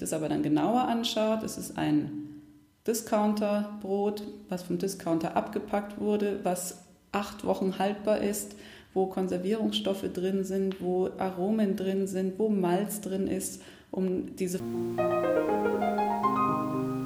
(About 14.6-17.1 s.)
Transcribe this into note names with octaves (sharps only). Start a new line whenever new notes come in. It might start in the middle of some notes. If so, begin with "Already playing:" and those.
Already playing: A#2
F3
F3 D#5
D#5
D#4 C5
A#4
G#3 G#4
A#4
G#3
F5
G#3 G#5
A#5
C3 C6
D#6
D#3
C3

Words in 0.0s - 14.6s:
das aber dann genauer anschaut, ist es ein Discounterbrot, was vom Discounter abgepackt wurde, was acht Wochen haltbar ist, wo Konservierungsstoffe drin sind, wo Aromen drin sind, wo Malz drin ist, um diese